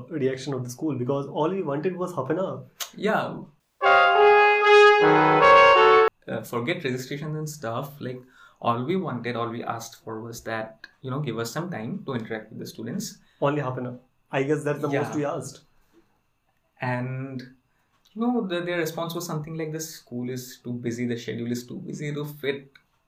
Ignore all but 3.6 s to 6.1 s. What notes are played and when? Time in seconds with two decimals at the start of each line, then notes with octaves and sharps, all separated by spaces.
3.82 G4 C5 C#5 D#5 F5
4.16 G#4
4.63 G#4
5.01 D#3 F#3 A4 B4
5.40 A#4 C5 C#5
5.74 F#4 A4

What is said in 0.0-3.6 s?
reaction of the school because all we wanted was half an hour. yeah